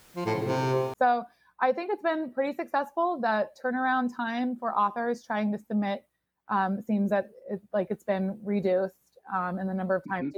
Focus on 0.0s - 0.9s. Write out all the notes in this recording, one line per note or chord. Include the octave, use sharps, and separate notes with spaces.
F3
A2
C#3
C3